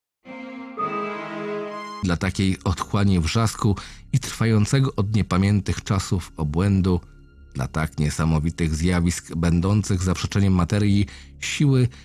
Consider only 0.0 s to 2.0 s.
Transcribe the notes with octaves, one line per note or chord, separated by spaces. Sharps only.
A#3 C4
D#3 G#3 E4 A4 D#6
C6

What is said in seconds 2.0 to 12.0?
dla takiej otchłani wrzasku i trwającego od niepamiętych czasów obłędu, dla tak niesamowitych zjawisk będących zaprzeczeniem materii, siły